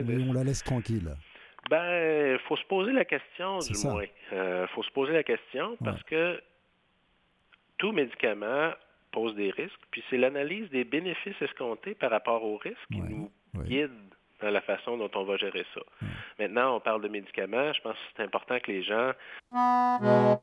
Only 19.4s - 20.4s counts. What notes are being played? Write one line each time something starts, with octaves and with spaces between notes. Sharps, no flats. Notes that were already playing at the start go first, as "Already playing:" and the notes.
B3
B2 G#3